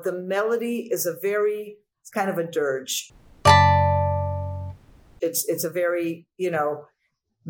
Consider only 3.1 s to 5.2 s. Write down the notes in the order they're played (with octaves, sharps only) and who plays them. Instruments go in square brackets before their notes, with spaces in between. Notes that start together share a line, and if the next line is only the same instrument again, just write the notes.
[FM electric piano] F#2 C#3 [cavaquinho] D5 A5 B5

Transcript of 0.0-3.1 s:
The melody is a very, it's kind of a dirge.